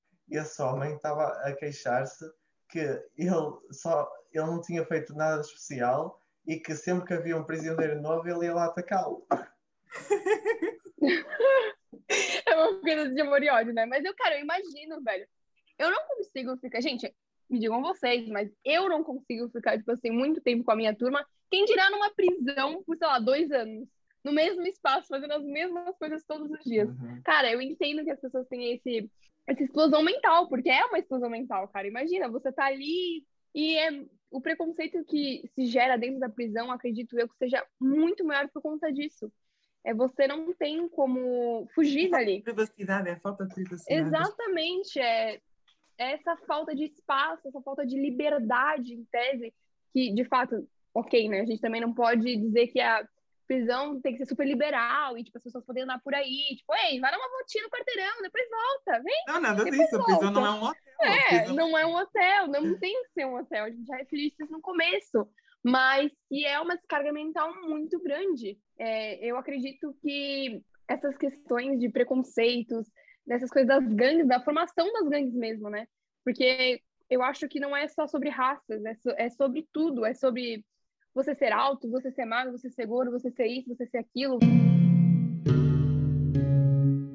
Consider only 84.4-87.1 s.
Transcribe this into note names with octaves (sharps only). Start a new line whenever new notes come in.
C#3 E3 F3 A#3
E1 B2 D3
C#3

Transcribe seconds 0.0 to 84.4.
esse homem estava a queixar-se que ele só ele não tinha feito nada de especial e que sempre que havia um prisioneiro novo ele ia lá atacá-lo. É uma coisa de amor e ódio, né? Mas eu, cara, eu imagino, velho. Eu não consigo ficar. Gente, me digam vocês, mas eu não consigo ficar, tipo assim, muito tempo com a minha turma. Quem dirá numa prisão por, sei lá, dois anos, no mesmo espaço, fazendo as mesmas coisas todos os dias. Uhum. Cara, eu entendo que as pessoas têm esse, essa explosão mental, porque é uma explosão mental, cara. Imagina, você tá ali e é o preconceito que se gera dentro da prisão, acredito eu, que seja muito maior por conta disso. É você não tem como fugir dali. Privacidade, é a falta de privacidade. Exatamente, é é essa falta de espaço, essa falta de liberdade, em tese, que de fato, ok, né? A gente também não pode dizer que a prisão tem que ser super liberal e tipo, as pessoas podem andar por aí, tipo, ei, vai dar uma voltinha no quarteirão, depois volta, vem. Não, nada disso. A prisão volta. não é um hotel. É, prisão- não é um hotel, não tem que ser um hotel, a gente já referiu isso no começo, mas que é uma descarga mental muito grande. É, eu acredito que essas questões de preconceitos, dessas coisas das gangues, da formação das gangues mesmo, né? Porque eu acho que não é só sobre raças, é, so- é sobre tudo, é sobre você ser alto, você ser magro, você ser gordo, você ser isso, você ser aquilo,